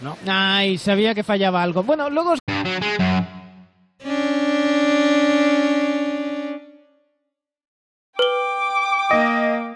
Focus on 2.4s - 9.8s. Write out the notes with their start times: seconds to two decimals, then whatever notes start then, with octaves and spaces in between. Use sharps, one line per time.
2.49 G2
2.65 F#3
2.82 G#3
2.99 F#2
4.03 C#4 D4
8.19 B4 G5 D6 G7
9.11 A#3 D#5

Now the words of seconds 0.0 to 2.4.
No. Ay, sabía que fallaba algo. Bueno, luego os